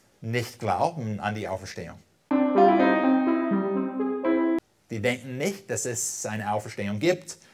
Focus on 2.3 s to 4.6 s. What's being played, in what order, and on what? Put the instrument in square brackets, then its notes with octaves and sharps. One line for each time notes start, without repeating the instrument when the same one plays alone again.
[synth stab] C4 [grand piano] D4
[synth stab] G3 [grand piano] F4
[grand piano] E4
[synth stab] C4 [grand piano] D#4
[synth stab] C4
E4
G3
C4
G#4
[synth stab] C4 [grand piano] E4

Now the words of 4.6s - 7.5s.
Die denken nicht, dass es eine Auferstehung gibt